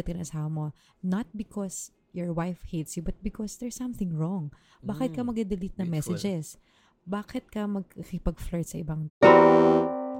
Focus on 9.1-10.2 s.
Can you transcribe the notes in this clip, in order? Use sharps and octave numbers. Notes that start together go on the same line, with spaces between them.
E2 C4 F#4 G4 A#4 D5 A#5 B5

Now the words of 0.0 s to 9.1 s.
din asawa mo. Not because your wife hates you, but because there's something wrong. Bakit ka Mm, mag-delete ng beautiful. Bakit ka magkikipag-flirt sa ibang